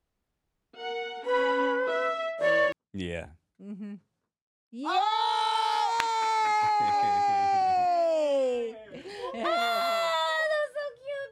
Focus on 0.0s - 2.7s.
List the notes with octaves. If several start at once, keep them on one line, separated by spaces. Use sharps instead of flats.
A#4 F#5
C#4 B4 B5
E5
E3 C#5 D5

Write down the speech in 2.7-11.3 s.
Yeah. Mm-hmm. Yay! Ah, that was so cute.